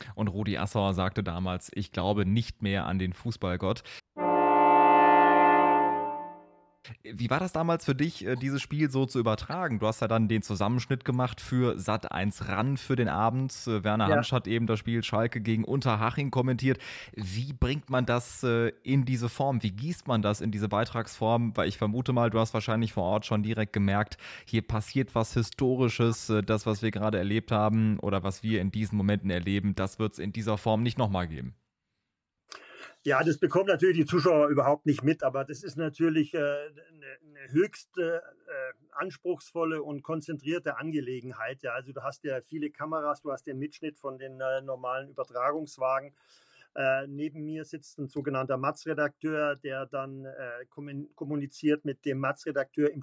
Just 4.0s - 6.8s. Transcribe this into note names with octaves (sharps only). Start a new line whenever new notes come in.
G#2 F3 D4